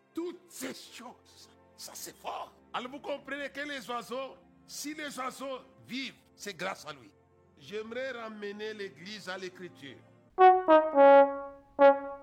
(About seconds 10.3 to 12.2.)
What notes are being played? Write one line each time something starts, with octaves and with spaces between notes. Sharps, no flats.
F#4
D#4
C#4
C#4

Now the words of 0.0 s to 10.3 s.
toutes ces choses. Ça c'est fort. Alors vous comprenez que les oiseaux, si les oiseaux vivent, c'est grâce à lui. J'aimerais ramener l'Église à l'Écriture.